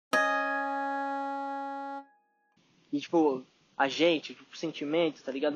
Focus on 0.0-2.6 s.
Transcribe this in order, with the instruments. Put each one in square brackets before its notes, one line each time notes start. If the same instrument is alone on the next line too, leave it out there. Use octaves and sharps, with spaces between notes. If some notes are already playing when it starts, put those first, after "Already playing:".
[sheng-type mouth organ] C#4 [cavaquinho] D#5 [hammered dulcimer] G#5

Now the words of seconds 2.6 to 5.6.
E tipo, a gente, tipo, sentimento, tá ligado?